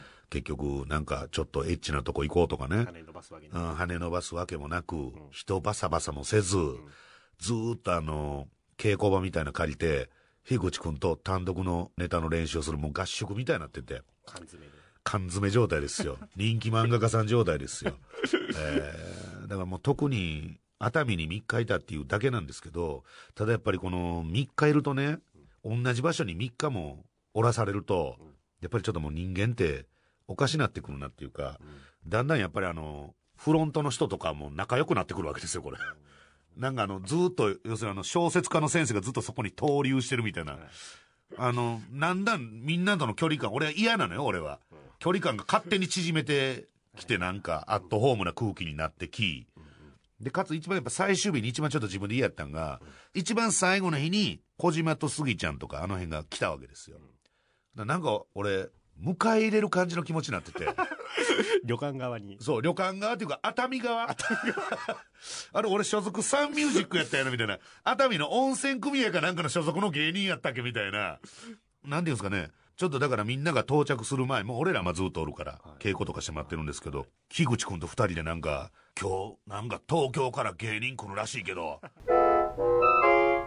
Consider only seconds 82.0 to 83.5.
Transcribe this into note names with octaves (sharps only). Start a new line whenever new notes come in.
G#3 B3 F4 G#4 A4 B4
G2 A#2
B2 F3 D#6 E6
F4 G#4 C#5 F5 C6 D6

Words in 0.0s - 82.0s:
結局なんかちょっとエッチなとこ行こうとかね。金伸ばすわけにうん、羽伸ばすわけもなく、人バサバサもせず、ずーっとあの、稽古場みたいなの借りて、樋口くんと単独のネタの練習をするもう合宿みたいになってて、缶詰で。缶詰状態ですよ。人気漫画家さん状態ですよ。えー、だからもう特に、熱海に3日いたっていうだけなんですけど、ただやっぱりこの3日いるとね、同じ場所に3日もおらされると、やっぱりちょっともう人間っておかしなってくるなっていうか、だんだんやっぱりあの、フロントの人とかも仲良くなってくるわけですよ、これ。なんかあの、ずーっと、要するにあの、小説家の先生がずっとそこに投留してるみたいな。あの、なんだん、みんなとの距離感、俺は嫌なのよ、俺は。距離感が勝手に縮めてきて、なんか、アットホームな空気になってき、で、かつ一番やっぱ最終日に一番ちょっと自分で嫌やったんが、一番最後の日に、小島と杉ちゃんとかあの辺が来たわけですよ。なんか、俺、迎え入れる感じの気持ちになってて。旅館側に。そう、旅館側っていうか、熱海側あれ、俺所属サンミュージックやったやな、みたいな。熱海の温泉組合かなんかの所属の芸人やったっけ、みたいな。なんていうんですかね。ちょっとだからみんなが到着する前、もう俺らまあずっとおるから、稽古とかしてもらってるんですけど、樋口くんと二人でなんか、今日、なんか東京から芸人来るらしいけど、